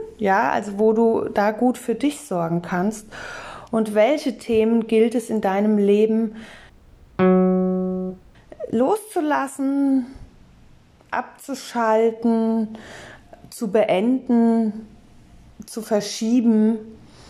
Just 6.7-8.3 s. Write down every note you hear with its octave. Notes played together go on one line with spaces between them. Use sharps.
F#3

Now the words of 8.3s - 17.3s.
loszulassen, abzuschalten, zu beenden, zu verschieben,